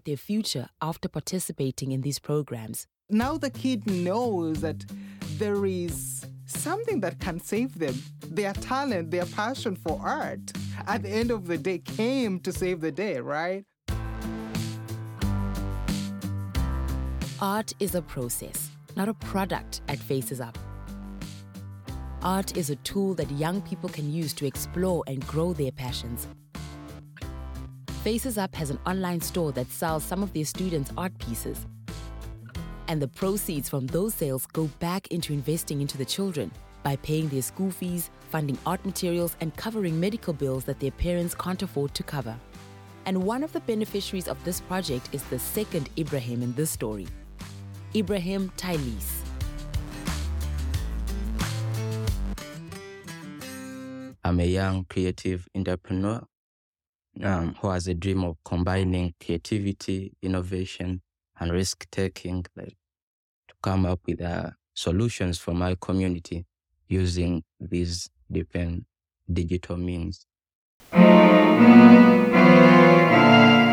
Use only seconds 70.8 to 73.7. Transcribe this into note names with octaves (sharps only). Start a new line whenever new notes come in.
F3 F#3 G#3 A3 D#4
A#2 F#3 G#3 A#3 B3
E3 F#3 B3 F4 C5 C#5
A#2 D3 E4 F5